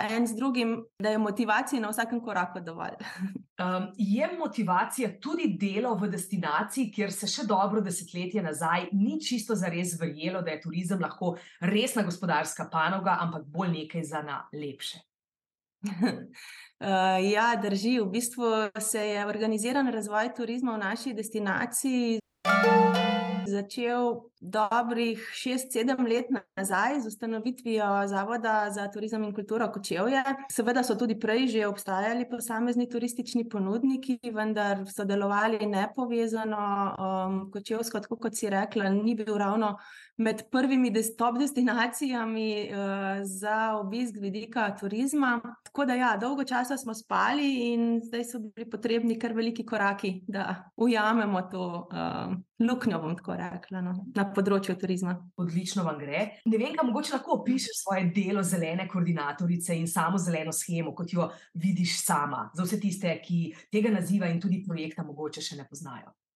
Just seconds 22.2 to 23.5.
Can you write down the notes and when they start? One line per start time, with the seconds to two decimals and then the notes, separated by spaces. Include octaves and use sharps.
22.45 F#3 G#3 D5 E5 F6
22.63 A#4 A5
22.94 B4 F5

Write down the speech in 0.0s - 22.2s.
en z drugim, da je motivacija na vsakem koraku dovolj. um, je motivacija tudi delo v destinaciji, kjer se še dobro desetletje nazaj ni čisto zares verjelo, da je turizem lahko resna gospodarska panoga, ampak bolj nekaj za na lepše. Uh, ja, drži. V bistvu se je organiziran razvoj turizma v naši destinaciji